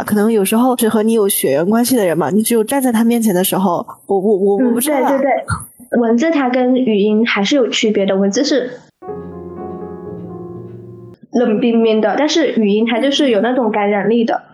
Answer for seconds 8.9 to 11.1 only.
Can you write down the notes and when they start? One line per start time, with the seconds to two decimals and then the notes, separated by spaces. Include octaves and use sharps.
9.02 F#4
9.07 F2 C#3 F#3 G#4
9.32 F4
9.49 F4
9.56 F#1 F#2 F3 G#3 F#4
9.81 G#4
10.05 A#1 G#2 D#3 F#3 G#4
10.24 F#4
10.29 F4
10.54 B1 A#2 G#3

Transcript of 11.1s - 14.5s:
冷冰冰的，但是语音它就是有那种感染力的。